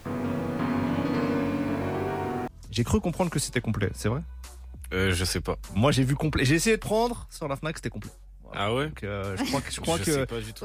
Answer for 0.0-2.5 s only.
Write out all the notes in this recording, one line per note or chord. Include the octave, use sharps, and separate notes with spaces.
G1 F#2 C#3 E3 B3
A#3 C#4
B3
G1 F#2 C#3 E3 B3
D4
C#4
B3
G1 F#2 D3 A#3 C#4
G1 F#2 D3 C#4 E4
D4 F#4
E4 G4
F#4 A#4
C#2 B2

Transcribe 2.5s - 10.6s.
J'ai cru comprendre que c'était complet, c'est vrai? Euh, je sais pas. Moi j'ai vu complet. J'ai essayé de prendre sur la Fnac, c'était complet. Ah ouais? Donc, euh, je crois que je crois Je que sais pas du tout.